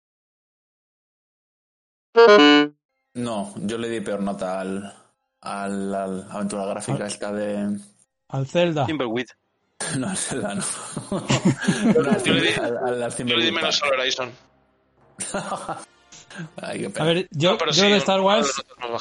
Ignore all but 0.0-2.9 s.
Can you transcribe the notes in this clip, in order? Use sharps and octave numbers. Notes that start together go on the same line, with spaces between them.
A#3
G#3
D3